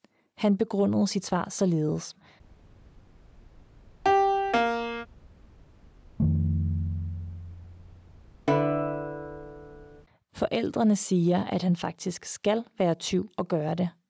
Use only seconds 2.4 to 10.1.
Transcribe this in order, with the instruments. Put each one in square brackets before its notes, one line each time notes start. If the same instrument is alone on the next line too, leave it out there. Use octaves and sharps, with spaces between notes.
[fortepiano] G4
A#3
[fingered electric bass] F2 D#3 A3
[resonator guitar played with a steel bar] D3 E4 B4 E5